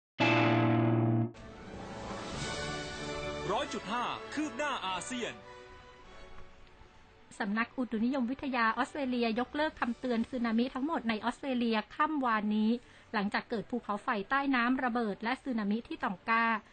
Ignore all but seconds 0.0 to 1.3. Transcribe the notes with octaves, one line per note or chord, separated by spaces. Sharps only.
A#2 D4 E4 F4 G#5 A5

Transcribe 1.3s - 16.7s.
ร้อยจุดห้าคืบหน้าอาเซียนสำนักอุตุนิยมวิทยาออสเตรเลียยกเลิกคำเตือนสึนามิทั้งหมดในออสเตรเลียค่ำวานนี้หลังจากเกิดภูเขาไฟใต้น้ำระเบิดและสึนามิที่ตองกา